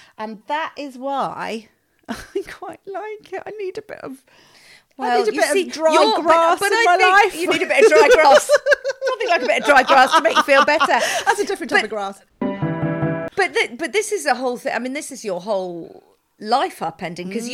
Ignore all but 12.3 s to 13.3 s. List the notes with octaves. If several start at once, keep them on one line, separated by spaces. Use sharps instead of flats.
G3
E3
E3
E3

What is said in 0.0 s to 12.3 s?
And that is why I quite like it. I need a bit of I need a you bit see, of dry but- grass but in I my think life. You need a bit of dry grass. Nothing like a bit of dry grass to make you feel better. That's a different type but, of grass.